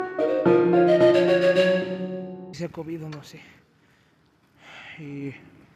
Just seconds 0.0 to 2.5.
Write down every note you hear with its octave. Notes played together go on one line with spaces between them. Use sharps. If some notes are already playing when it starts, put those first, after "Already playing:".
Already playing: F#4
D#4 A#4
C5
F3 A#4
F4 C#5
D#5
F3 D#5
C#5
F#4 C#5
C#5
F#3 C#5
F#3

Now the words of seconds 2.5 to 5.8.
sea COVID o no sé. Y